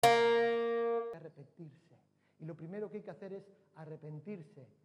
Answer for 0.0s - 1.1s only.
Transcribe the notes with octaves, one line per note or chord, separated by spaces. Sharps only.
A#3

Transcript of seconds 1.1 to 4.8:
arrepentirse. Y lo primero que hay que hacer es arrepentirse